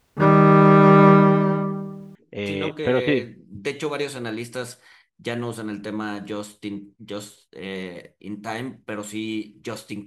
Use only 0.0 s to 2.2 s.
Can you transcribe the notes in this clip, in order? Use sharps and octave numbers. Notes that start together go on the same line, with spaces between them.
D#3 G3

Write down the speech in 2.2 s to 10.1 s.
Sino Eh, pero sí, que, de hecho, varios analistas ya no usan el tema just in, just, eh, in time, pero sí just in